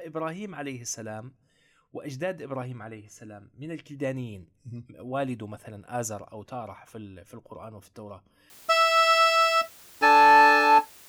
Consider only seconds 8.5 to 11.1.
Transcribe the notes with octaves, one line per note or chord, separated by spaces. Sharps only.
E5 E6
D4 A4 G#5 A5